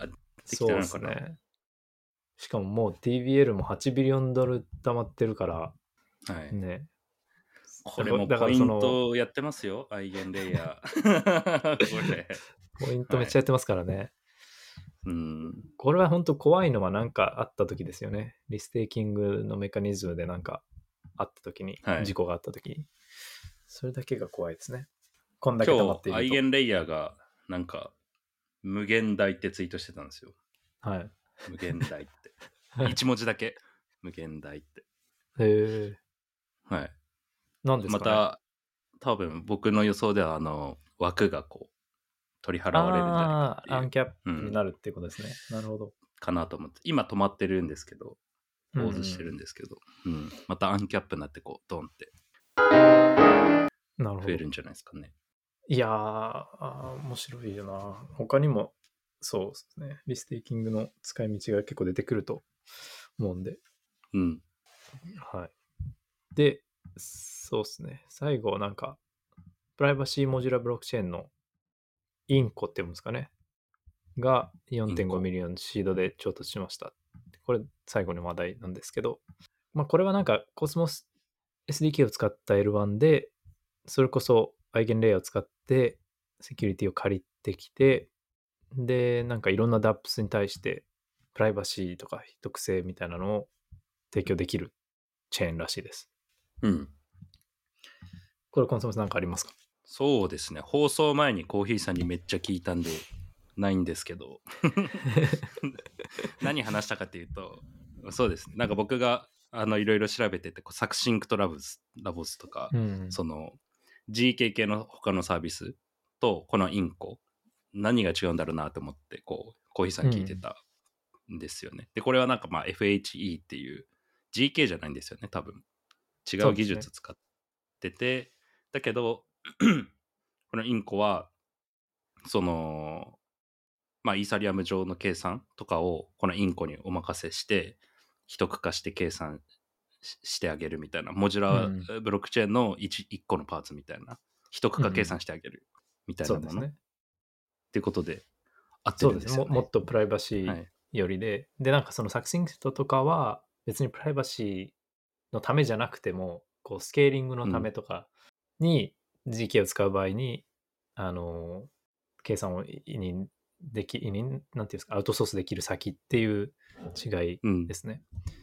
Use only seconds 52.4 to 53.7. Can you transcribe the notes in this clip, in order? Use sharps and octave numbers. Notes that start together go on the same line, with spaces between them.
G#4 B4 F6
C3 D#4
C#2 C#3 E3 A#3 D4 D#5
D4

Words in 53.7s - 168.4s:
増えるんじゃないですかね。いやー面白いよな。他にも、そうですね。リステーキングの使い道が結構出てくると思うんで。うん。はい。で、そうですね。最後、なんか、プライバシーモジュラブロックチェーンの Inco っていうんですかね。が Inco 4.5ミリオンシードで調達しました。これ、最後の話題なんですけど、まあ、これはなんか、 Cosmos SDK を使った L1 で、それこそ EigenLayer を使って、セキュリティを借りてきて、で、なんかいろんな DApps に対して、プライバシーとか秘匿性みたいなのを提供できるチェーンらしいです。うん。これ、コンソメさんなんかありますか？そうですね。放送前にコーヒーさんにめっちゃ聞いたんで、ないんですけど。何話したかっていうと、そうですね。なんか僕が、あの、いろいろ調べてて、こうサクシンクトラブス、ラボスとか、うん。その、GK 系の他のサービス と、このインコ、何が違うんだろうなと思って、こう、コーヒーさん聞いてたんですよね。で、これはなんかまあ FHE っていう GK じゃないんですよね、多分。違う技術使ってて、だけど、このインコは、その、まあ、イーサリアム上の計算とかをこのインコにお任せして、秘匿化して計算 ししてあげるみたいな、モジュラーブロックチェーンの 1, 一個のパーツみたいな、秘匿化計算してあげるみたいなもの、っそうですね。てことで、合ってそうでね。るんですすよね。ももっとプライバシーはい。よりで、で、なんかそのサクシンクトとかは別にプライバシーのためじゃなくても、こう、スケーリングのためとかに GK を使う場合に、あの、計算を委任でき、委任、なんていうんですか、アウトソースできる先っていう違いうんで。すね。